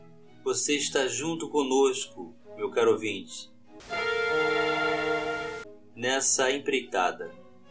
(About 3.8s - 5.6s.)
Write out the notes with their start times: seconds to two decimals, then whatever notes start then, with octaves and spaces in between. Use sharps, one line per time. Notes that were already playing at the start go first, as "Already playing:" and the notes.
3.91 A4 A#4 F5
4.30 D#3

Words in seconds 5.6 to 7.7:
nessa empreitada,